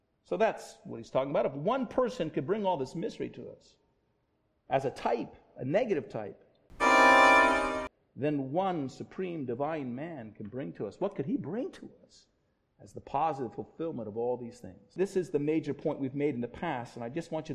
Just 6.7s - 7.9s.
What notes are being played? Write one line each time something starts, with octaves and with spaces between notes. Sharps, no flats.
C4 C#4 D#4 E4 G4 A#4 D5 D#5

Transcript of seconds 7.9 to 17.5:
then one supreme divine man can bring to us. What could he bring to us? as the positive fulfillment of all these things. This is the major point we've made in the past, and I just want you